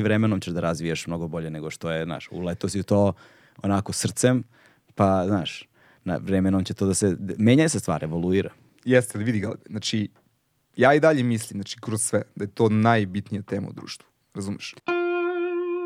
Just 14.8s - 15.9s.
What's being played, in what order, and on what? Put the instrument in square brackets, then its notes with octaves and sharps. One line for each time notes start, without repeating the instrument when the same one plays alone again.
[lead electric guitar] F4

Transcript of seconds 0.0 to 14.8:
vremenom ćeš da razviješ mnogo bolje nego što je, znaš, uleto si u to onako srcem, pa, znaš, na, vremenom će to da se, menja se stvar, evoluira. Jeste, ali vidi ga, znači, ja i dalje mislim, znači, kroz sve, da je to najbitnija tema u društvu. Razumeš?